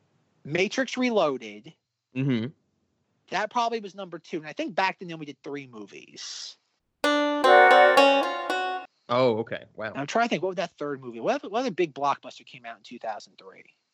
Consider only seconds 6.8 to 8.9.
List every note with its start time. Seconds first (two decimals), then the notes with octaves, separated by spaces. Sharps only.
7.04 D4
7.43 C4 F#4 A#4 D5 F#5
7.71 C4
7.97 C#4
8.23 F4
8.50 F#4